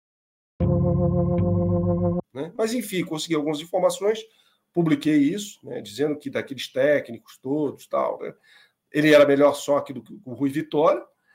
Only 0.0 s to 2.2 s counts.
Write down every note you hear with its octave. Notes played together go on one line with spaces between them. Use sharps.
D2 G2 C#3 F3
G#1 G2